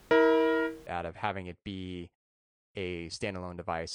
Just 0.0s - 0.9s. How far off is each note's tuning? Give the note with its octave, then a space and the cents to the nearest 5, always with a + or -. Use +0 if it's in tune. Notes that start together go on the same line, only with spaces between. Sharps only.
E4 -30 A#4 +10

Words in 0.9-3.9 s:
out of having it be a standalone device